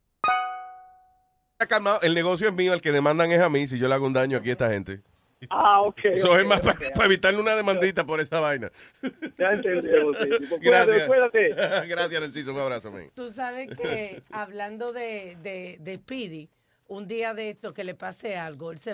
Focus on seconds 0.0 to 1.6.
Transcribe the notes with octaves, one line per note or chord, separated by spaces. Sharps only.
F#5 D#6